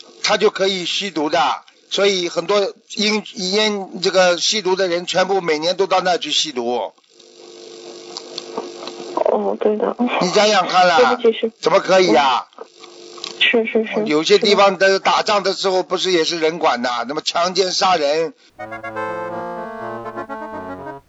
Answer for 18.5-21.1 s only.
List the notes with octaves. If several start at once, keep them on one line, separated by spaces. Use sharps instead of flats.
A2 D#5 F#5
C#5 F5
A2 C#5 F5
A4 C5
F3
A#3
A3
A#2
A3 F4 A4
C#4 F4
A3 C#4
D#4
F#2 D#4
C#4
C#3
D#4